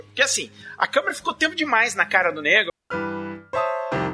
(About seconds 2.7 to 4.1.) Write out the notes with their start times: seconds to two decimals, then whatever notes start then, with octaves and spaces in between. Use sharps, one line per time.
2.90 G2 E3 B4 F6
3.53 C5 C#5 E5 A5 D#6
3.92 C2 F2 C3 D#3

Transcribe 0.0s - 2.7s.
Porque assim, a câmera ficou tempo demais na cara do negro.